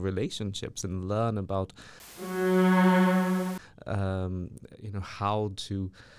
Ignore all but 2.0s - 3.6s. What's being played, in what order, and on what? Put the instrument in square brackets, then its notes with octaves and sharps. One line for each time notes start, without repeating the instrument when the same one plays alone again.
[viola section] F#3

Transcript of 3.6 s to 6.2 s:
um, you know, how to